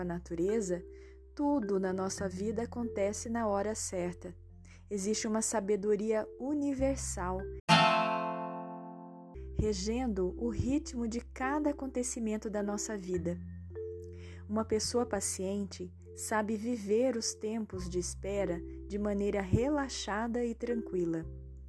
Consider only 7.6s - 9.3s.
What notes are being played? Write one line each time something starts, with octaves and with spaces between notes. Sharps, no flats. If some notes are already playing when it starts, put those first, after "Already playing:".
F3 A3 C4 F5 F#5 G#5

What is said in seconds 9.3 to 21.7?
regendo o ritmo de cada acontecimento da nossa vida. Uma pessoa paciente sabe viver os tempos de espera de maneira relaxada e tranquila.